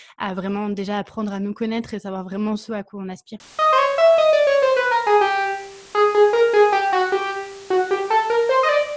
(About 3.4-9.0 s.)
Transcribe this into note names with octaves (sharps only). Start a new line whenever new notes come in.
D#5
C5
C#5
E5
D#5
D5
C#5
C5
B4
A#4
G#4
G4
G#4
G#4
A#4
G#4
G4
F#4
G4
F#4
G4
A4
A#4
C5
D#5
D5